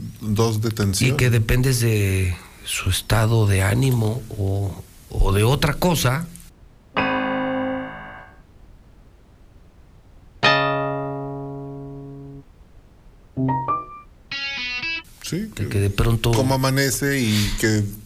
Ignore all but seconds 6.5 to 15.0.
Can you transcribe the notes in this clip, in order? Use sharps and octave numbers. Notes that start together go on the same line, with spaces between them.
G#1 C4 B5 D#7
C#3 D#5 A5
C3
A#5
D6
C#4
B3
E4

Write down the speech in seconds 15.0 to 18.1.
Sí, que de pronto. Cómo amanece y que